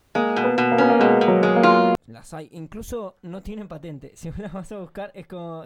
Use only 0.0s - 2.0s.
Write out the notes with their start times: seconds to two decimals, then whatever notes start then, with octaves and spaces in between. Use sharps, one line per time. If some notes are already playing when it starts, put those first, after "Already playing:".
0.15 G#3 A#3
0.36 B2
0.44 B3
0.58 B2
0.72 A#3
0.78 B3 C#4
0.90 A#3
0.99 B2 G#3
1.21 B2
1.28 F#3
1.43 G#3
1.56 A#3
1.63 F4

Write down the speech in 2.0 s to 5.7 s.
Las hay. Incluso no tienen patente. Si vos las vas a buscar, es como.